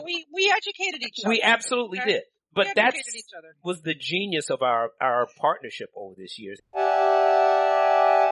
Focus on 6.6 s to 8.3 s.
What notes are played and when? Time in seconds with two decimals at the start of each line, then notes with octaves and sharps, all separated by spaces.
6.76 G4 D5 E5 F#5 G#5 A5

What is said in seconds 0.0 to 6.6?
we, we educated each other. We absolutely Okay. did. But that's educated each other. was the genius of our our partnership over these years.